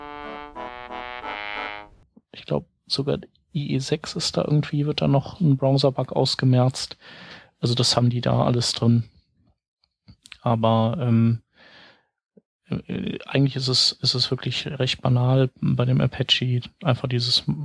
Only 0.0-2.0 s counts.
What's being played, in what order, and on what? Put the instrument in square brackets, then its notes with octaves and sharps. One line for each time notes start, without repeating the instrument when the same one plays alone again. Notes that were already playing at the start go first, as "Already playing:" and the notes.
Already playing: [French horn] D3
[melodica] F#3 A3 D4
[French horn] B2 [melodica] G#3 B3 E4
[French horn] B2 [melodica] G#3 B3 E4
[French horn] G#2 [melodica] B3 D4 A4
[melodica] B3 D4 A4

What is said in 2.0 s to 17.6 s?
ich glaube sogar IE6 ist da irgendwie, wird da noch ein Browser-Bug ausgemerzt. Also das haben die da alles drin. Aber ähm, äh, eigentlich ist es, ist es wirklich recht banal bei dem Apache. Einfach dieses,